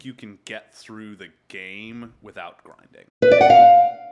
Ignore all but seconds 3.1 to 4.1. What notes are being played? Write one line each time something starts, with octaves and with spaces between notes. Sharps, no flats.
B4
D5
F#5
F5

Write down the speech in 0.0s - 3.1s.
you can get through the game without grinding.